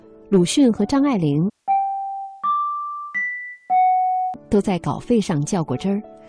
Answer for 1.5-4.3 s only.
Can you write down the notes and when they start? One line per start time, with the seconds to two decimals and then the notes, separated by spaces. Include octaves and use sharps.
1.68 G5
2.44 D6
3.15 B6
3.70 F#5